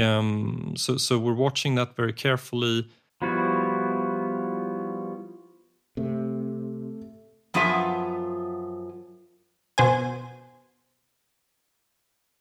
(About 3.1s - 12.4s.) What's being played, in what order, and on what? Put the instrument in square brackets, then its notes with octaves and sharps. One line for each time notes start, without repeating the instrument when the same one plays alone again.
[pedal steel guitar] F3 G3 B3 E4 F#4
[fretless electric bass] C3 [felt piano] A3
[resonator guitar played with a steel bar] F#2 F3 B3 F4 G#4 E5
[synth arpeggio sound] B2 C5 G#5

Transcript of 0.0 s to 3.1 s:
Um, so so we're watching that very carefully.